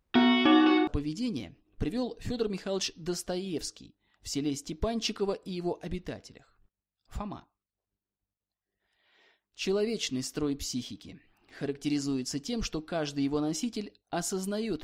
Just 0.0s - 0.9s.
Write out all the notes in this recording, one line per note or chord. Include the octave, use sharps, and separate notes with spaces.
B3 F#4
D#4
F#4